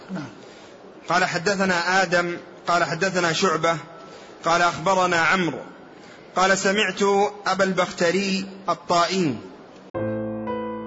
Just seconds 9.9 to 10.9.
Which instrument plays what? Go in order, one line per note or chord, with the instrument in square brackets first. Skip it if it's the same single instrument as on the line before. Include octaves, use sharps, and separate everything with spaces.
[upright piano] A1 A2 E3 A3 C5
B4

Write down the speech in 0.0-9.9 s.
نعم. قال حدثنا آدم قال حدثنا شعبة قال أخبرنا عمرو قال سمعت أبا البختري الطائي